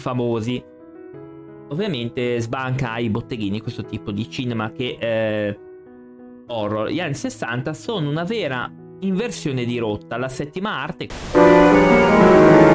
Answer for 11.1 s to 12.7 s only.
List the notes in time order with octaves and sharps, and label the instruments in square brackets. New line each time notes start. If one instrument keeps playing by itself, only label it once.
[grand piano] F3 [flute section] D4 F#4 B4 D5
[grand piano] G3 [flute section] G#4 C#5 F#5 A#5
[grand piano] A#3
[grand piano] G#3 [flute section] E4 G4 A#4
[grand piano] F#3
D#3
[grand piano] E3 [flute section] C#4 F4 A4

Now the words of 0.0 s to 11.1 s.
famosi. Ovviamente sbanca ai botteghini questo tipo di cinema che eh, horror. Gli anni 60 sono una vera inversione di rotta. La settima arte,